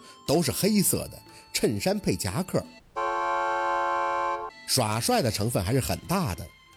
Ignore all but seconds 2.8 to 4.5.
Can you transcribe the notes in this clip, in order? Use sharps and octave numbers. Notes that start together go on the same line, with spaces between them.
F4 A4 C#5 G5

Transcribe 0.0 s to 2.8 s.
都是黑色的衬衫配夹克。